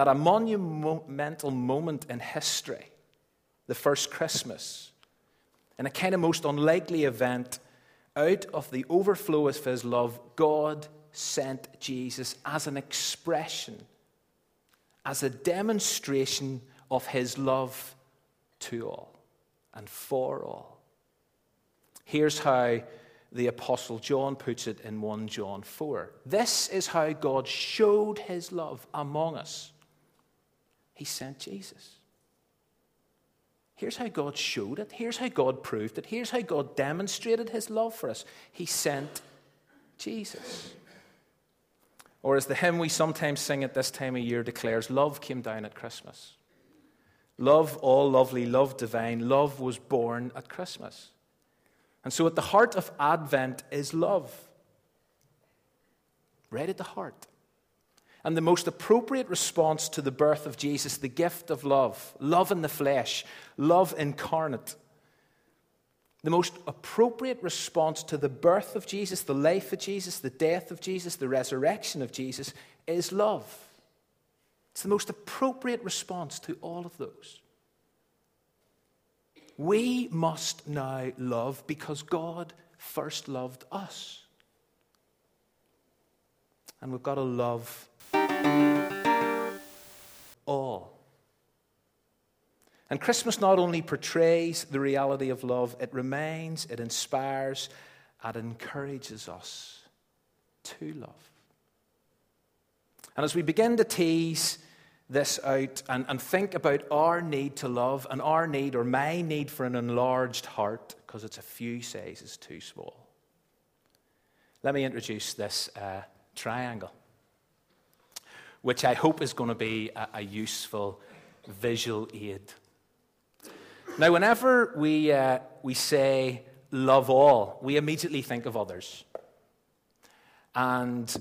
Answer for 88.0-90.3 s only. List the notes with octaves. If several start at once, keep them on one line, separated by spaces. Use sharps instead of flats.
G3 D#4 G4
G3 D4 F#4
D3 D4 F#4
G3
G3
G3
G3 A#3 D4
G3